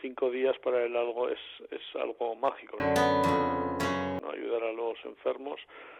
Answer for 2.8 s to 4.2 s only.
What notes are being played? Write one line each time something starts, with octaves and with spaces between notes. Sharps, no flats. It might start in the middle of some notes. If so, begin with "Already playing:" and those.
Already playing: F#2 D3 F#3
B3
F2 C#3
F#2 C#3 C#4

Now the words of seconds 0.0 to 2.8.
cinco días para él algo es, es algo mágico,